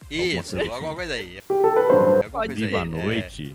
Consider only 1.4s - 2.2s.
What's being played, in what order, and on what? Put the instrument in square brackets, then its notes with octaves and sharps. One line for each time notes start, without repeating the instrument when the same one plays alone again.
[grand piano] G4
A4
B4
[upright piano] G1 G2 F#3 [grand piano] C5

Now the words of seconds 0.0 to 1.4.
Isso, alguma coisa alguma coisa aí.